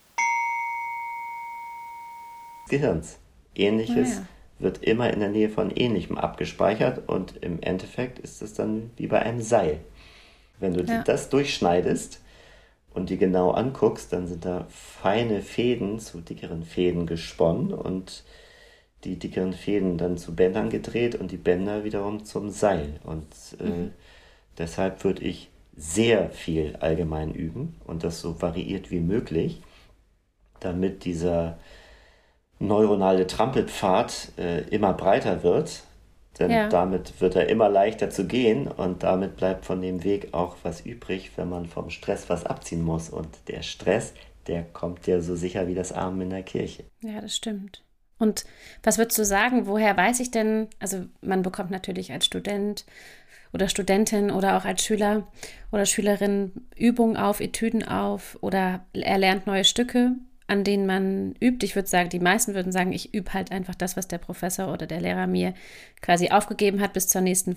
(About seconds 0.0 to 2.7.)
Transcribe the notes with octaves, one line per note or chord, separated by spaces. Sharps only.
A#5 C7 C#7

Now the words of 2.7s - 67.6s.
Gehirns. Ähnliches oh ja. Wird immer in der Nähe von Ähnlichem abgespeichert und im Endeffekt ist es dann wie bei einem Seil. Wenn du ja. das durchschneidest und die genau anguckst, dann sind da feine Fäden zu dickeren Fäden gesponnen und die dickeren Fäden dann zu Bändern gedreht und die Bänder wiederum zum Seil. Und äh, mhm. deshalb würde ich sehr viel allgemein üben und das so variiert wie möglich damit dieser neuronale Trampelpfad äh, immer breiter wird. Denn ja. damit wird er immer leichter zu gehen und damit bleibt von dem Weg auch was übrig, wenn man vom Stress was abziehen muss. Und der Stress, der kommt ja so sicher wie das Armen in der Kirche. Ja, das stimmt. Und was würdest du sagen, woher weiß ich denn, also man bekommt natürlich als Student oder Studentin oder auch als Schüler oder Schülerin Übungen auf, Etüden auf oder er lernt neue Stücke an denen man übt. Ich würde sagen, die meisten würden sagen, ich übe halt einfach das, was der Professor oder der Lehrer mir quasi aufgegeben hat bis zur nächsten